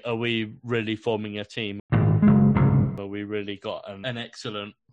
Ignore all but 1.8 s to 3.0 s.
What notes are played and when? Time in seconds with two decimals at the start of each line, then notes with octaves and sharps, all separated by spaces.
1.92 G#1 A#2
2.22 F#1 G#3
2.55 F#1 C2 G#2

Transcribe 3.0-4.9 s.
Are we really got an, an excellent